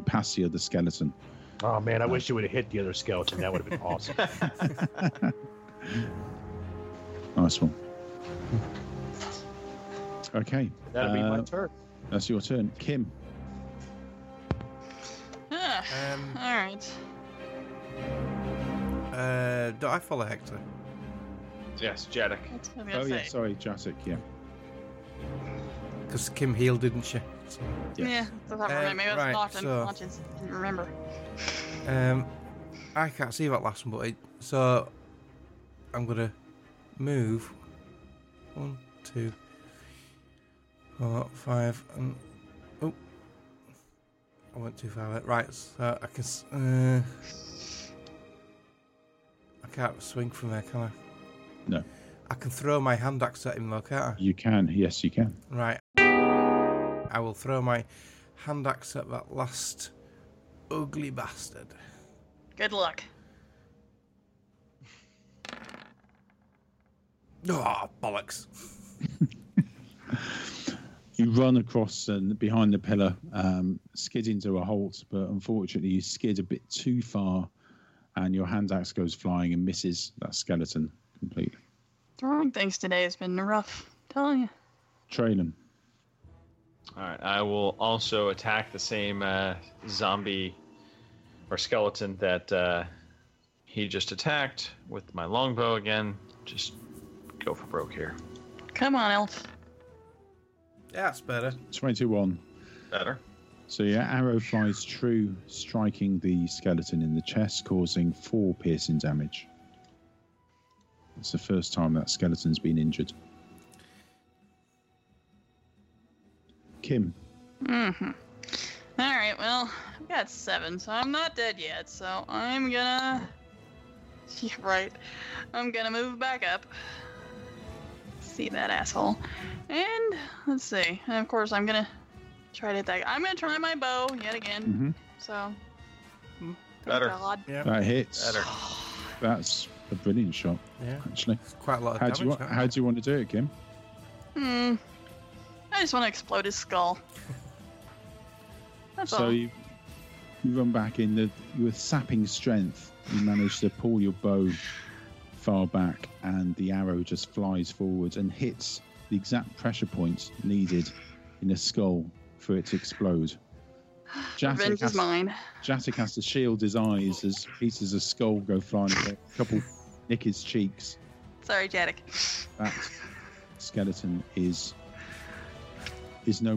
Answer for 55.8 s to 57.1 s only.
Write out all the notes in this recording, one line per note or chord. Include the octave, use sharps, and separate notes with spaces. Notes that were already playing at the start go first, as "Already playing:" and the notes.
C#2 B3 D#4 G4 G#4